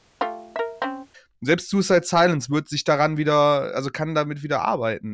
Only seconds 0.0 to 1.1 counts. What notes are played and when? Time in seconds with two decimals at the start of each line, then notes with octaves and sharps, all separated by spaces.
0.21 A3 F4 G4
0.56 A#4 E5
0.82 C4 C#4